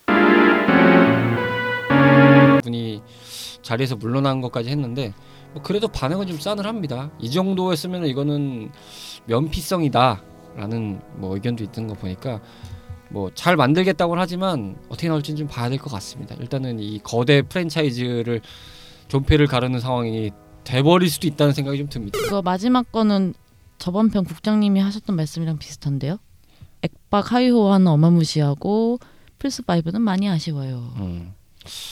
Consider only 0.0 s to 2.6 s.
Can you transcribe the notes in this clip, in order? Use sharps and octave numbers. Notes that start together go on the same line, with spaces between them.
G3 G#3 A#3 D4 E4 F4
F3 G3 A3 C4 C#4 F#4
A#2
B4
C#3 A#3 C#4 D4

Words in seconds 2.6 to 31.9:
분이 자리에서 물러난 것까지 했는데 뭐 그래도 반응은 좀 싸늘합니다. 이 정도였으면 이거는 면피성이다라는 뭐 의견도 있던 거 보니까 뭐잘 만들겠다고는 하지만 어떻게 나올지는 좀 봐야 될것 같습니다. 일단은 이 거대 프랜차이즈를 존폐를 가르는 상황이 돼버릴 수도 있다는 생각이 좀 듭니다. 이거 마지막 거는 저번 편 국장님이 하셨던 말씀이랑 비슷한데요. 액박 하위호환은 어마무시하고 플스 5는 많이 아쉬워요. 음.